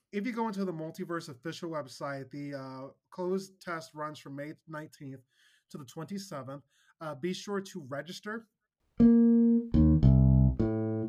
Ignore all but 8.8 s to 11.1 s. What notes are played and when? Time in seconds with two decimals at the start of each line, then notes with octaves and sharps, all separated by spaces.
9.00 A#3
9.74 D#2
10.03 C2
10.60 A2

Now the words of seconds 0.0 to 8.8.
If you go into the Multiverse official website, the uh, closed test runs from May 19th to the 27th. Uh, be sure to register